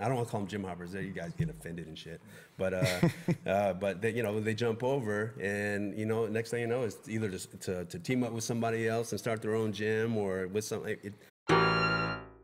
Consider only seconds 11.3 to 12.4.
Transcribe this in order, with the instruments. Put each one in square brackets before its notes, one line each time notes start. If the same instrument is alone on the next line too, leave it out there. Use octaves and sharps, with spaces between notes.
[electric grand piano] A1 [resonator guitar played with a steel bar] E3 [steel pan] F#4 G4 A#4 [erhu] F6